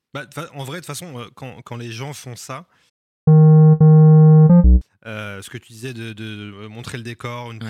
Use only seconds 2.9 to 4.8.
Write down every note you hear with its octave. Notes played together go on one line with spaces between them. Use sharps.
D#3
D#3
F3
B1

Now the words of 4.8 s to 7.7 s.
ce que tu disais de, de montrer le décor, une Ouais.